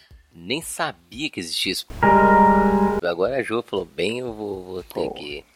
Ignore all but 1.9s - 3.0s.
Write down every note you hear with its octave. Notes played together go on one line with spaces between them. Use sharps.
G3 G#3 A#4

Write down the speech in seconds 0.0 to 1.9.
Nem sabia que existia isso.